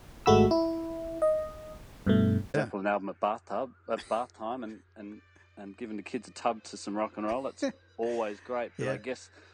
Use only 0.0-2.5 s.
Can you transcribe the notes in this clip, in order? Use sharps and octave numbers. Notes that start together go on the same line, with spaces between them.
G#1 G#3 A3 F#4 B5 E6
E4
D#5
G2 B2 A3